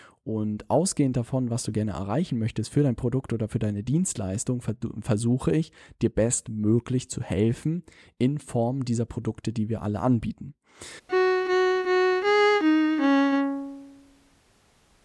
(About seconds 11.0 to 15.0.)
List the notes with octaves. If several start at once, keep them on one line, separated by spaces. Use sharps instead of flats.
F#4
F#4
F#4
G#4
D#4
C#4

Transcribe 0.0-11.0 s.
Und ausgehend davon, was du gerne erreichen möchtest für dein Produkt oder für deine Dienstleistung, versuche ich dir bestmöglich zu helfen in Form dieser Produkte, die wir alle anbieten.